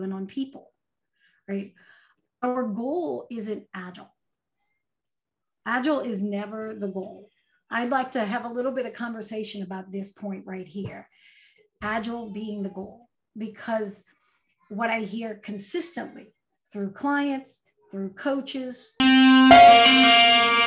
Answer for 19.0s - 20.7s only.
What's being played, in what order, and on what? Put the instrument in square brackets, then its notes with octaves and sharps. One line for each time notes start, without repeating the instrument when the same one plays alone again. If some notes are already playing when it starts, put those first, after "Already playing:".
Already playing: [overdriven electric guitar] C4
[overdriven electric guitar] C#4 [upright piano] F5
[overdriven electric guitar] A#3
C4
A#3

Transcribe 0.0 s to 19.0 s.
and on people right our goal isn't agile. Agile is never the goal. I'd like to have a little bit of conversation about this point right here. Agile being the goal, because what I hear consistently through clients, through coaches,